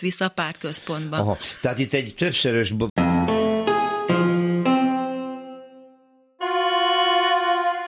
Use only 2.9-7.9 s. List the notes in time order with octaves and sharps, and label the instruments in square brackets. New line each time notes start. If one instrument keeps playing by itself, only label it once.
[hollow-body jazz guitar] F2
A3
G#4
F3
C4
[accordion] F4 [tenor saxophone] F#4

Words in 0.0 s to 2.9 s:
vissza a pártközpontba. Aha. Tehát itt egy többszörös